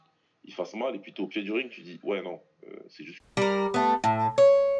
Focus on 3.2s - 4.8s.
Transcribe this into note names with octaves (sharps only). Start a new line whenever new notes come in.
G3 A#4
A3 B3
A2
C#5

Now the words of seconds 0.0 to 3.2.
il fasse mal. Et puis, tu es au pied du ring, tu dis, ouais, non, euh, c'est juste